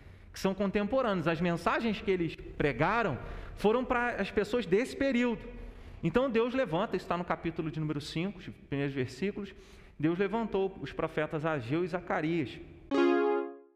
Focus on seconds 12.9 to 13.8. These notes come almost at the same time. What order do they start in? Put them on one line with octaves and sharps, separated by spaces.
C#4 G#4 F4